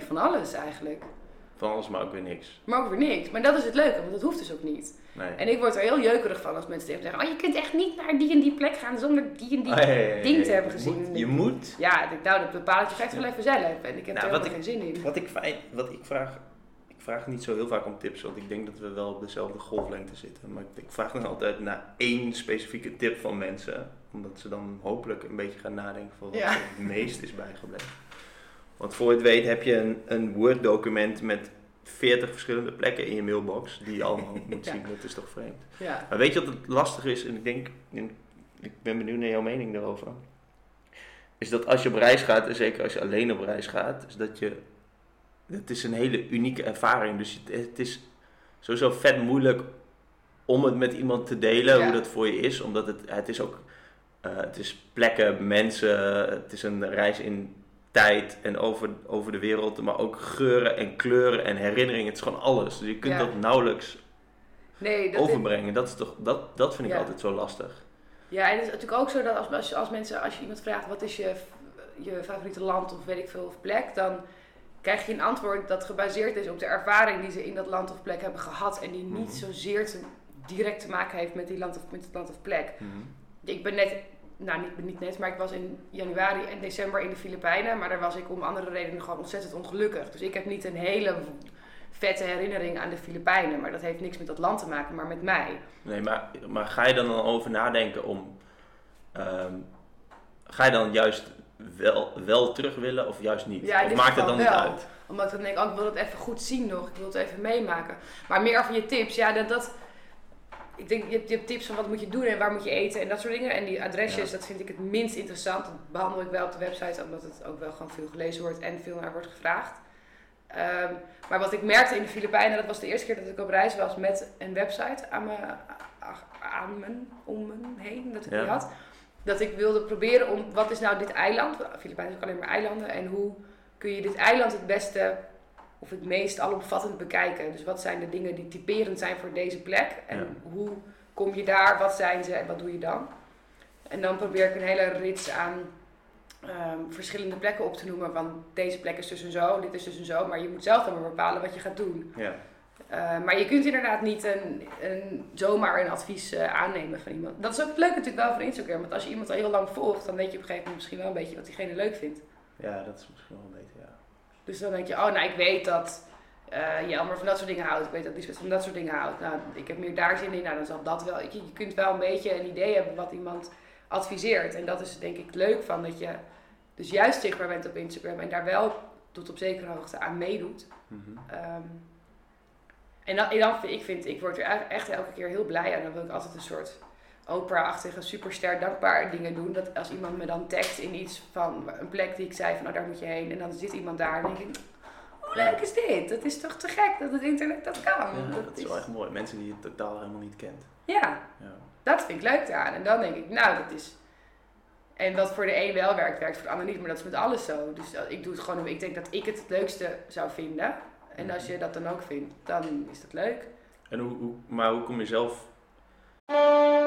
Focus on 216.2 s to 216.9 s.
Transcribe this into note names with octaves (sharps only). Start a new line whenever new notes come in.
D4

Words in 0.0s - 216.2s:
Van alles eigenlijk. Alles, maar ook weer niks. Maar ook weer niks. Maar dat is het leuke, want dat hoeft dus ook niet. Nee. En ik word er heel jeukerig van als mensen tegen me zeggen... Oh, je kunt echt niet naar die en die plek gaan zonder die en die ja, ja, ja, ding te hebben Je gezien. moet- Je moet. Ja, ik nou, dat bepaal ik echt wel even zelf. En ik heb Nou, er wat helemaal geen zin in. Wat ik, fijn, wat ik vraag, ik vraag niet zo heel vaak om tips, want ik denk dat we wel op dezelfde golflengte zitten. Maar ik, ik vraag dan altijd naar één specifieke tip van mensen, omdat ze dan hopelijk een beetje gaan nadenken van wat het meest is bijgebleven. Want voor je het weet heb je een, een Word-document met 40 verschillende plekken in je mailbox die je allemaal moet Ja. zien. Dat is toch vreemd. Ja. Maar weet je wat het lastig is? En ik denk, en ik ben benieuwd naar jouw mening daarover. Is dat als je op reis gaat, en zeker als je alleen op reis gaat, is dat je. Het is een hele unieke ervaring. Dus het, het is sowieso vet moeilijk om het met iemand te delen, Ja. hoe dat voor je is. Omdat het, het is ook. eh, het is plekken, mensen, het is een reis in tijd en over, over de wereld, maar ook geuren en kleuren en herinneringen. Het is gewoon alles. Dus je kunt Ja. dat nauwelijks Nee, dat overbrengen. Dat, is toch, dat, dat vind ik Ja. altijd zo lastig. Ja, en het is natuurlijk ook zo dat als, als, als mensen, als je iemand vraagt wat is je, je favoriete land of weet ik veel of plek, dan krijg je een antwoord dat gebaseerd is op de ervaring die ze in dat land of plek hebben gehad en die niet Mhm. zozeer te, direct te maken heeft met die land of met het land of plek. Ik ben net, nou niet, niet net, maar ik was in januari en december in de Filipijnen. Maar daar was ik om andere redenen gewoon ontzettend ongelukkig. Dus ik heb niet een hele vette herinnering aan de Filipijnen. Maar dat heeft niks met dat land te maken, maar met mij. Nee, maar, maar ga je dan dan over nadenken om... ehm, ga je dan juist wel, wel terug willen of juist niet? Ja, of maakt het dan niet wel. uit? Omdat ik dan denk, oh, ik wil het even goed zien nog. Ik wil het even meemaken. Maar meer over je tips. Ja, dat... dat ik denk, je hebt, je hebt tips van wat moet je doen en waar moet je eten en dat soort dingen. En die adresjes, Ja. dat vind ik het minst interessant. Dat behandel ik wel op de website, omdat het ook wel gewoon veel gelezen wordt en veel naar wordt gevraagd. Ehm, maar wat ik merkte in de Filipijnen, dat was de eerste keer dat ik op reis was met een website aan me, aan me, om me heen, dat ik Ja. die had. Dat ik wilde proberen om, wat is nou dit eiland? Filipijnen is ook alleen maar eilanden. En hoe kun je dit eiland het beste of het meest alomvattend bekijken? Dus wat zijn de dingen die typerend zijn voor deze plek? En Ja. hoe kom je daar? Wat zijn ze en wat doe je dan? En dan probeer ik een hele rits aan ehm, verschillende plekken op te noemen. Van deze plek is dus en zo, dit is dus en zo. Maar je moet zelf dan maar bepalen wat je gaat doen. Ja. Uh, maar je kunt inderdaad niet een, een, zomaar een advies uh, aannemen van iemand. Dat is ook het leuke natuurlijk wel van Instagram. Want als je iemand al heel lang volgt, dan weet je op een gegeven moment misschien wel een beetje wat diegene leuk vindt. ja, dat is misschien wel beter, ja. Dus dan denk je, oh nou ik weet dat uh, Jelmer van dat soort dingen houdt. Ik weet dat Lisbeth van dat soort dingen houdt. Nou, ik heb meer daar zin in. Nou, dan zal dat wel. Je, je kunt wel een beetje een idee hebben wat iemand adviseert. En dat is denk ik leuk van dat je dus juist zichtbaar bent op Instagram. En daar wel tot op zekere hoogte aan meedoet. Mhm. Um, en dan, en dan vind ik, vind, ik word er echt elke keer heel blij aan. Dan wil ik altijd een soort Oprah-achtige, superster dankbaar dingen doen. Dat als iemand me dan tagt in iets van een plek die ik zei van nou daar moet je heen. En dan zit iemand daar en denk ik, hoe leuk is dit? Dat is toch te gek dat het internet dat kan. Ja, dat, dat is wel echt mooi. Mensen die je totaal helemaal niet kent. Ja, Ja. dat vind ik leuk eraan. En dan denk ik, nou dat is... En wat voor de een wel werkt, werkt voor de ander niet. Maar dat is met alles zo. Dus ik doe het gewoon omdat ik denk dat ik het het leukste zou vinden. En als je dat dan ook vindt, dan is dat leuk. En hoe, hoe, maar hoe kom je zelf